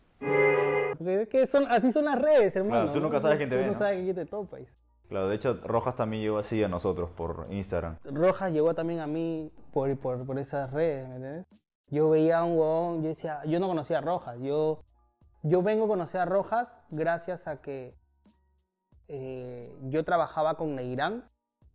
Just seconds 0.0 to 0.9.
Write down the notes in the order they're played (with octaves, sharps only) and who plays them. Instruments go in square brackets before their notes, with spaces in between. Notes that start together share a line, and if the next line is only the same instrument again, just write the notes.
[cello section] D3 G4 G#4 B4 C5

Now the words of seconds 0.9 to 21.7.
Porque son, así son las redes, hermano. Claro, tú nunca sabes quién te ve. Tú no sabes quién te topa. Claro, de hecho, Rojas también llegó así a nosotros por Instagram. Rojas llegó también a mí por, por, por esas redes, ¿me entiendes? Yo veía a un huevón, yo decía, yo no conocía a Rojas. Yo, yo vengo a conocer a Rojas gracias a que eh, yo trabajaba con Neirán,